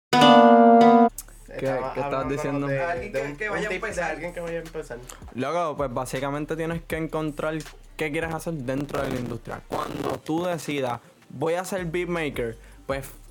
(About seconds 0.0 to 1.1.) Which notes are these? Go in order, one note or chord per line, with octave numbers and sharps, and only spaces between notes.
B3
A#3 D4
B3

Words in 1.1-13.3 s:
¿Qué- Estaba qué estabas diciendo? De, Alguien de que- un, que vaya a empezar. alguien que vaya a empezar. Luego, pues básicamente tienes que encontrar qué quieres hacer dentro de la industria. Cuando tú decidas, voy a ser beatmaker, pues